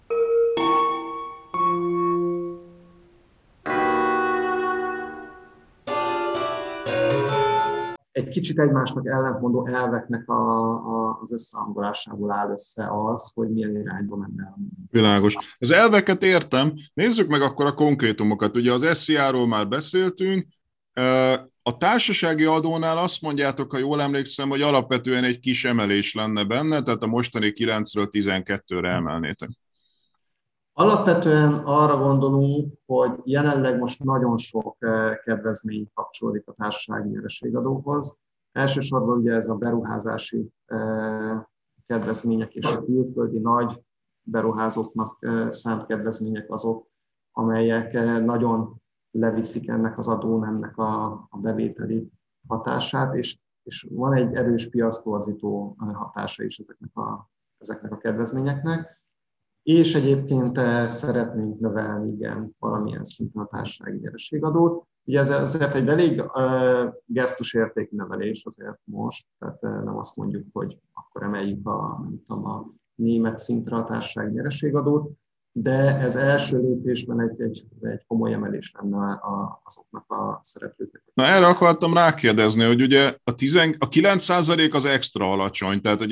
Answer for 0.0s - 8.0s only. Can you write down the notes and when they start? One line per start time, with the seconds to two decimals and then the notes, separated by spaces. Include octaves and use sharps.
0.10 A#4
0.57 E4 G5 C#6
1.54 F3 C#6
3.66 D#2 F#4 B4
5.87 D4 F4 G4 G#4
6.34 E4 F#4 G4
6.86 D#4 F4 B4 C#5
7.10 C#3
7.29 G#3 A4
7.58 F4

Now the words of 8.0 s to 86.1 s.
egy kicsit egymásnak ellentmondó elveknek a, a, az összehangolásából áll össze az, hogy milyen irányba menne. Világos. Az elveket értem. Nézzük meg akkor a konkrétumokat. Ugye az SZIA-ról már beszéltünk. A társasági adónál azt mondjátok, ha jól emlékszem, hogy alapvetően egy kis emelés lenne benne, tehát a mostani 9-ről 12-re emelnétek. Alapvetően arra gondolunk, hogy jelenleg most nagyon sok eh, kedvezmény kapcsolódik a társasági nyereségadóhoz. Elsősorban ugye ez a beruházási eh, kedvezmények és a külföldi nagy beruházóknak eh, szánt kedvezmények azok, amelyek nagyon leviszik ennek az adónemnek a, a bevételi hatását, és, és van egy erős piasztorzító hatása is ezeknek a, ezeknek a kedvezményeknek és egyébként eh, szeretnénk növelni, igen, valamilyen szinten a társasági nyereségadót. Ugye ez azért egy elég uh, gesztus értéknövelés azért most, tehát uh, nem azt mondjuk, hogy akkor emeljük a, nem tudom, a német szintre a társasági nyereségadót, de ez első lépésben egy, egy, egy komoly emelés lenne a, azoknak a szereplőknek. Na erre akartam rákérdezni, hogy ugye a, 10, a 9% az extra alacsony, tehát hogy